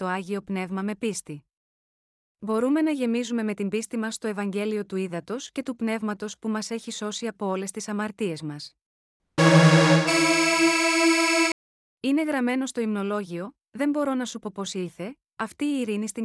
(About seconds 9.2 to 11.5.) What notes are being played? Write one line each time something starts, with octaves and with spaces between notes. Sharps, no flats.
D#3 E3 C#5
E4 C#7 D7 E7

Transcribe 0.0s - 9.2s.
το άγιο πνεύμα με πίστη. Μπορούμε να γεμίζουμε με την πίστη μας στο Ευαγγέλιο του Ήδατος και του Πνεύματος που μας έχει σώσει από όλες τις αμαρτίες μας.